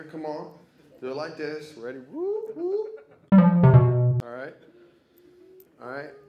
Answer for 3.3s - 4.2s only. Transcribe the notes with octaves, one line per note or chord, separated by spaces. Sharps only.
G3
F3
C3
B2